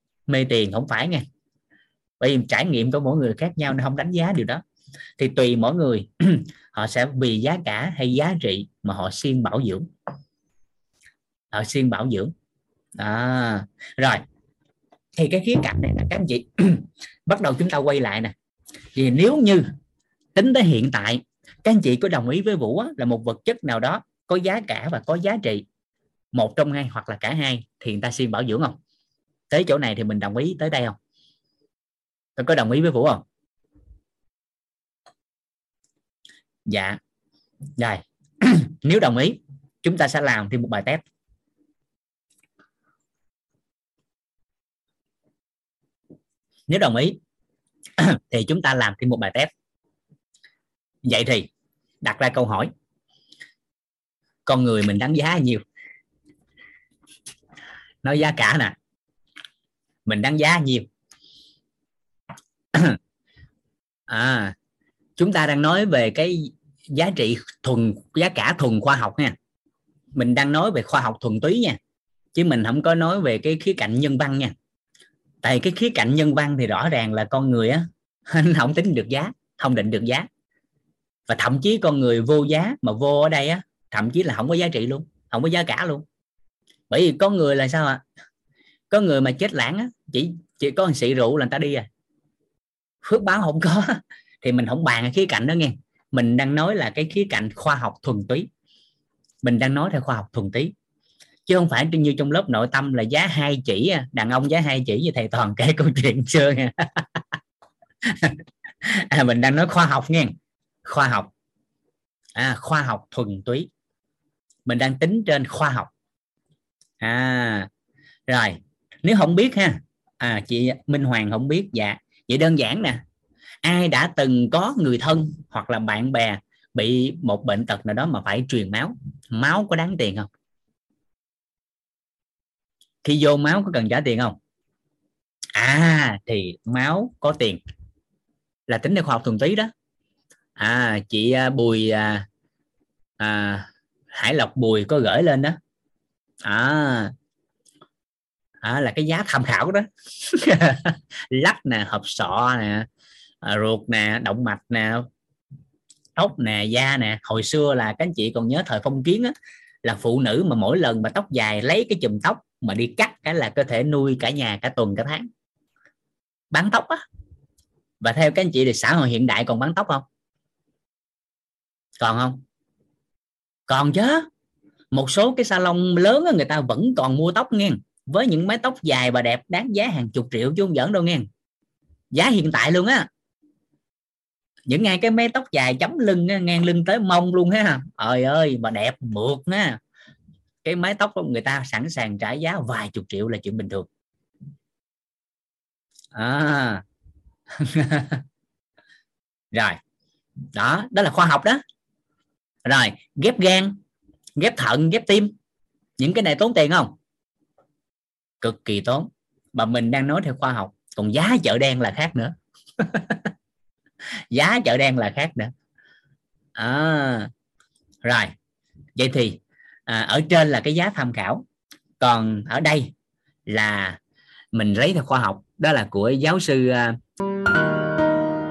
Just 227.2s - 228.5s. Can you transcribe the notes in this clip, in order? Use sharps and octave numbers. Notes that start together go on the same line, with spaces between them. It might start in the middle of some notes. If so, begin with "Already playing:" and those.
Already playing: G3
F6
D#3 F#6
D#4